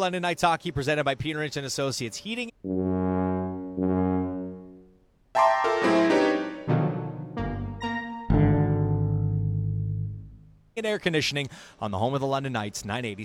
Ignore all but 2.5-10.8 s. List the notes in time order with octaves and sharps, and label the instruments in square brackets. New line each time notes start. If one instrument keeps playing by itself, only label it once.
[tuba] F#2
F#2
[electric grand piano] E5 G5 A5 A#5 C6 D6
F4 A4 A#4
A2 F#3 G#3 C4 E4
D4 D#4 G4 B4 C#5
[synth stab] B2 D3 D#3 F3 F#3
G1 A#3
A#3 A#5 A#6
[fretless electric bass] G#1 D3